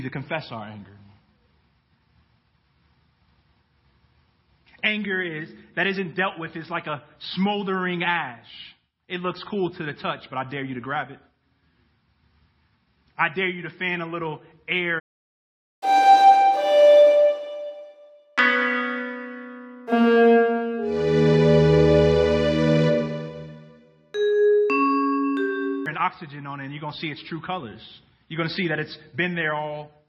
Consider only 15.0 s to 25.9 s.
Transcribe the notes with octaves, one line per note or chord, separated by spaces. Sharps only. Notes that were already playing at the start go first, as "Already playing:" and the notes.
G5
D5
B3 C#4
A#3
D#2 G#4 B4 D5
G#4
C#4
G4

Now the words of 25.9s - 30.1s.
and oxygen on it, and you're going to see its true colors. You're going to see that it's been there all